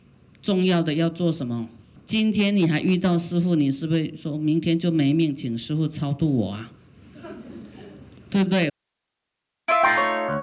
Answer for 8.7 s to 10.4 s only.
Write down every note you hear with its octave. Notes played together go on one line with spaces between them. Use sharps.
E4 F4 E5
A3 D#4 F4 G5
C#5
D2